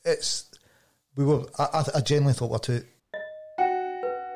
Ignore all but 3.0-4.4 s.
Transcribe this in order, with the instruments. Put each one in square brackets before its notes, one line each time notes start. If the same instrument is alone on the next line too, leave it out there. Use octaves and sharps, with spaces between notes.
[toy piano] D#5
[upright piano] F#4 [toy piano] G5
[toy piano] B4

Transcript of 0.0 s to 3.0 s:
It's we were. I, I, genuinely thought we're two